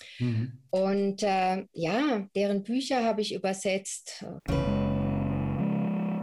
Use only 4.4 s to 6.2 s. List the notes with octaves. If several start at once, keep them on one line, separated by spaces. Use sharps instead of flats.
F1 C2 C#3 E3 B4
F#1 G#3
F3 G#3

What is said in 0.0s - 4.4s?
Mhm. Und äh, ja, deren Bücher habe ich übersetzt